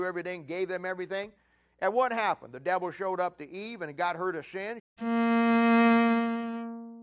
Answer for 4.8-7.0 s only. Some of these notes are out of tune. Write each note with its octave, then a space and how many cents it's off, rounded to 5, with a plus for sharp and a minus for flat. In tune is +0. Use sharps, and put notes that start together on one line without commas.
A#3 -15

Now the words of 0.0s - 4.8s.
everything, gave them everything? And what happened? The devil showed up to Eve and got her to sin.